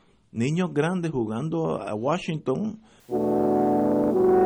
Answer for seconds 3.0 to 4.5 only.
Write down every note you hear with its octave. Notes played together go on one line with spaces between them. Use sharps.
E2 B2 A3 D4 F#4
A2 G3 B3 F#4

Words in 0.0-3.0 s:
niños grandes jugando a Washington,